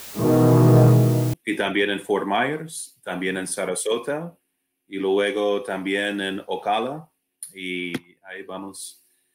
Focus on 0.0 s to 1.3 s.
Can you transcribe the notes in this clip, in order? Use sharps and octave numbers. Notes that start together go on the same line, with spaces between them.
B2 D#3 E3 G#3